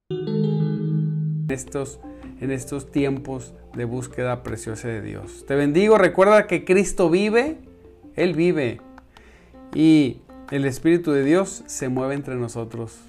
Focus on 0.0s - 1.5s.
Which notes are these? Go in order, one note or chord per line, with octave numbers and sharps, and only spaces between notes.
D#3 F#4
G#3 A4
G#3 G#4
D#3
D#3